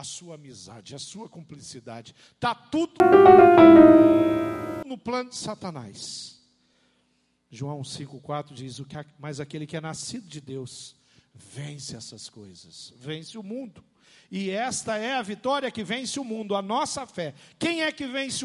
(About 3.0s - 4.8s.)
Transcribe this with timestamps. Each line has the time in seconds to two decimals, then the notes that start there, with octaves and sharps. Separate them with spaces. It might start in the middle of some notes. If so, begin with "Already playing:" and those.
Already playing: F4 F#4
3.12 G4
3.26 F#4
3.38 F4
3.58 E4
3.76 D#4